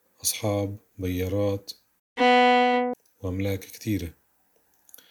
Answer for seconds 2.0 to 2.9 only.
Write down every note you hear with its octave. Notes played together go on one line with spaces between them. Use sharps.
B3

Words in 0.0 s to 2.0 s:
أصحاب بيارات